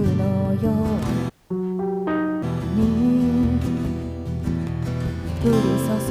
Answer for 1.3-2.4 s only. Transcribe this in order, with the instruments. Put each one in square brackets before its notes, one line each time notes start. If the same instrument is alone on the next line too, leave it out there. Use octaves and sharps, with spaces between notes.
[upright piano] F#3
G4
D#4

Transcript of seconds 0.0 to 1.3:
のよう